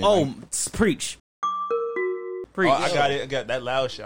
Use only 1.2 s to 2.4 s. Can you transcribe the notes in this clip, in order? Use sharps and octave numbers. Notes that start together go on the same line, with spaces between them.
D6
A#4
F#4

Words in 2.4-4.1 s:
Oh, Preach. I got it. I got that loud shit.